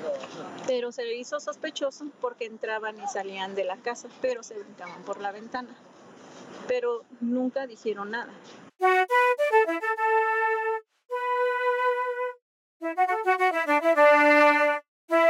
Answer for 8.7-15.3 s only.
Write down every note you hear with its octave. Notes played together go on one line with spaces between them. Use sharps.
F#4
B4
D5
A4
E4
A4
A4
B4
E4
F#4
F#4
A4
F#4
F#4
E4
D4
E4
D4
E4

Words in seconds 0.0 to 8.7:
pero se le hizo sospechoso porque entraban y salían de la casa, pero se brincaban por la ventana. Pero nunca dijeron nada.